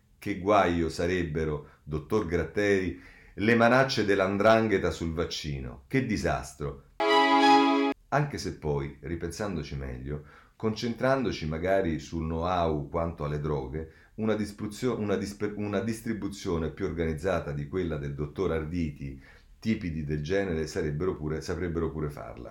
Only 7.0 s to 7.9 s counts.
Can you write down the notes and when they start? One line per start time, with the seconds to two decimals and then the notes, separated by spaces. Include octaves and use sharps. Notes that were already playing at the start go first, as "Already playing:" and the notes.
Already playing: C#4 E4 G#4
7.09 B5
7.41 G#5